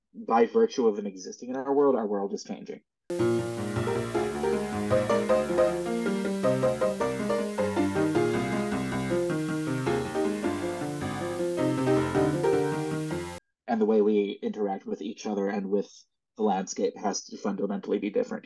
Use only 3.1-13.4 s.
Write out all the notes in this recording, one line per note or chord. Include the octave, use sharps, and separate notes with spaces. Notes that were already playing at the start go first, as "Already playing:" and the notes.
Already playing: F3
A#2
A#2
G#2
A#1
G4 A#4
A#1
D2 F4 G#4
D2
G4 A#4
G#3
G#2
A#1 C5 D#5
G#3 A#4 D5
D2 C5 D#5
F3
C5 D#5
F3
A#3
G3
G3
C3 C5 D#5
D2 C5 D#5
G3 C5 D#5
C2 A#4 D5
G#3
A#4 D5
G#3
G2 G#4 C5
G2 D4 F4
D#3 D#4 G4
A#2 F4 G#4
C2
G#3
C2
C2
F3
D#3
D#3
C3
D#2 F4 G#4
D#2
D#4 G4
G#3
G1 D4 F4
F3
D3
G#1
F3
F3
C3 D#4
C3
D#4 G4
F1
D3 D#4 G4
F3
G4 A#4
D3
D#3
D#3
F2